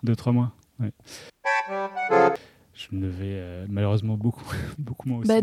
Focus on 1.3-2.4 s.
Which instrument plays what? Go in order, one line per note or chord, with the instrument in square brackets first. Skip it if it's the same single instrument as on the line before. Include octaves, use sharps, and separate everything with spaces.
[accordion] C#5 G5 A5 B5
G3
F#5
C#3 F3 F#3 F4 G#4 A4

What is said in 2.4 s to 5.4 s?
Je me levais euh, malheureusement beaucoup, beaucoup moins Bah.